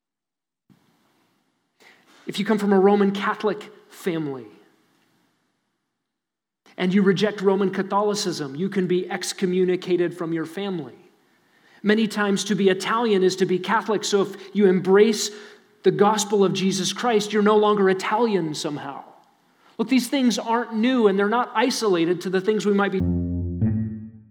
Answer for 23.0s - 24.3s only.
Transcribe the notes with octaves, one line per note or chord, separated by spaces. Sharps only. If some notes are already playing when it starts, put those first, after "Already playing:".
Already playing: F2
A2